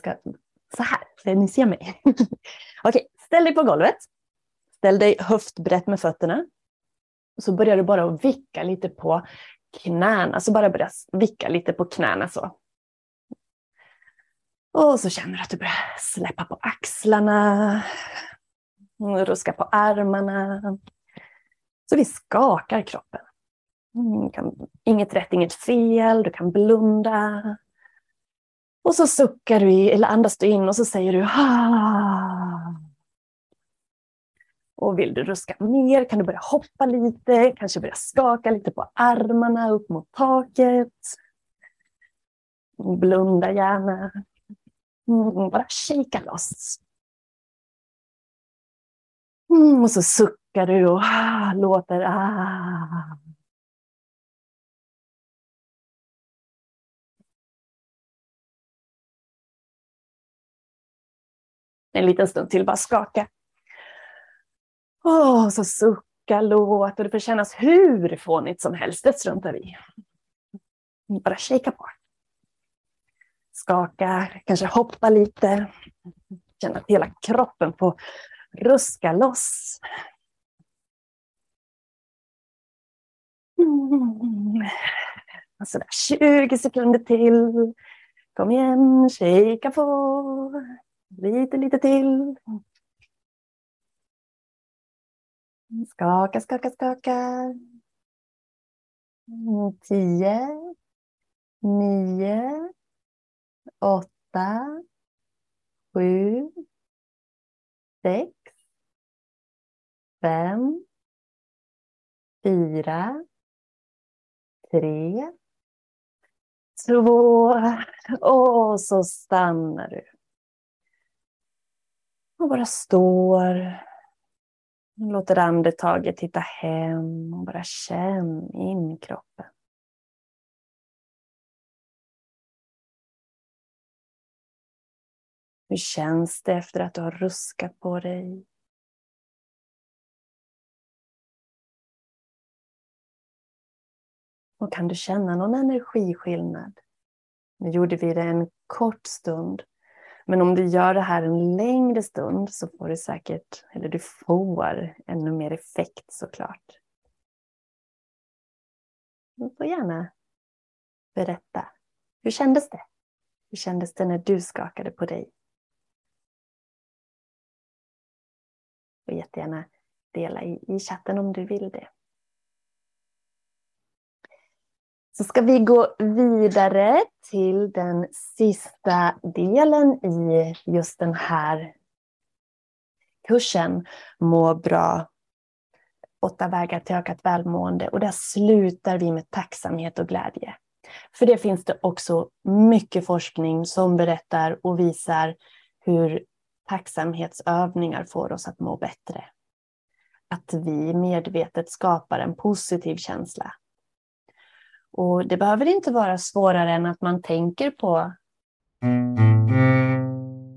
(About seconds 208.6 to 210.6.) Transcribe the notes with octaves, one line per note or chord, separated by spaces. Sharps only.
B2
A2
C3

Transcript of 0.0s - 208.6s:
ska så här, så ni ser mig. Okej, ställ dig på golvet. Ställ dig höftbrett med fötterna. Så börjar du bara att vicka lite på knäna. Så bara börja vicka lite på knäna så. Och så känner du att du börjar släppa på axlarna. Ruska på armarna. Så vi skakar kroppen. Mm, kan, inget rätt, inget fel. Du kan blunda. Och så suckar du, eller andas du in och så säger du ah. Och vill du ruska mer kan du börja hoppa lite, kanske börja skaka lite på armarna upp mot taket. Blunda gärna. Mm, bara kika loss. Mm, och så suckar du och ah, låter ah. En liten stund till, bara skaka. Åh, så sucka, låt och det får kännas hur fånigt som helst, det struntar vi i. Bara shaka på. Skaka, kanske hoppa lite. Känna att hela kroppen får ruska loss. Mm. Sådär 20 sekunder till. Kom igen, shaka på. Lite, lite till. Skaka, skaka, skaka. Tio, nio, åtta, sju, sex, fem, fyra, tre, två. Och så stannar du. Och bara står. Låter andetaget hitta hem och bara känn in kroppen. Hur känns det efter att du har ruskat på dig? Och kan du känna någon energiskillnad? Nu gjorde vi det en kort stund. Men om du gör det här en längre stund så får du säkert, eller du får ännu mer effekt såklart. Du får gärna berätta. Hur kändes det? Hur kändes det när du skakade på dig? Och jättegärna dela i, i chatten om du vill det. Så ska vi gå vidare till den sista delen i just den här kursen. Må bra. Åtta vägar till ökat välmående. Och där slutar vi med tacksamhet och glädje. För det finns det också mycket forskning som berättar och visar hur tacksamhetsövningar får oss att må bättre. Att vi medvetet skapar en positiv känsla och det behöver inte vara svårare än att man tänker på